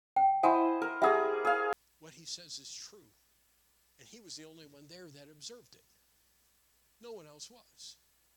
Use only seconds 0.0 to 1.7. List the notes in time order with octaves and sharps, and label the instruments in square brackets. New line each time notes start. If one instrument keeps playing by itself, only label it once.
[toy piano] G5
[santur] E4 C5 D#5 [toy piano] E5 F#5 G#5
[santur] A#4
[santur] G3 G#4 A#5 [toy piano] E5 F#5 E6
[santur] G#4 F5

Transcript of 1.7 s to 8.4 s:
what he says is true. And he was the only one there that observed it. No one else was.